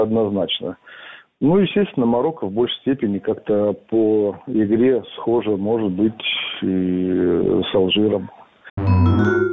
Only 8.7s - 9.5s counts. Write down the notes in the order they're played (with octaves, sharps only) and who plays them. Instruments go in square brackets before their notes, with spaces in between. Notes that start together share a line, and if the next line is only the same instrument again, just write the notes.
[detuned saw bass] G2
[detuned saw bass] F#2 [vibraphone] B3
[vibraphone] E4
[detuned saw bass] G#2
[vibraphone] F#4
F4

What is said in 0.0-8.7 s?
однозначно. Ну, естественно, Марокко в большей степени как-то по игре схоже, может быть, и с Алжиром.